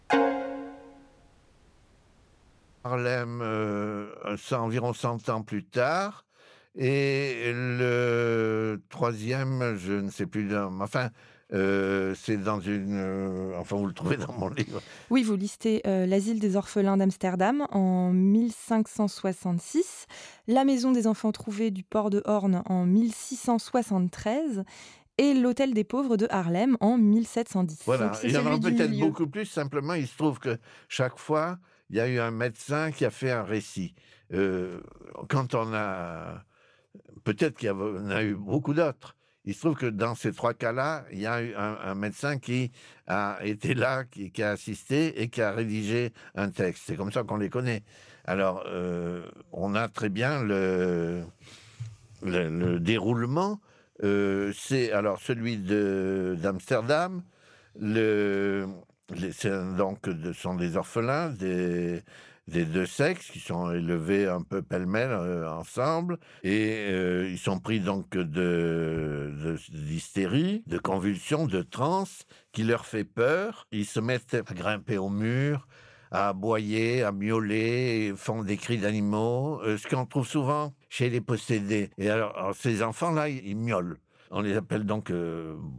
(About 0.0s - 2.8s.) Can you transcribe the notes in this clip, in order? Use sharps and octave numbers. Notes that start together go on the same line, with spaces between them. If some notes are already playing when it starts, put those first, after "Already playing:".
C#4 A#4 C5 F5 F#5 G#5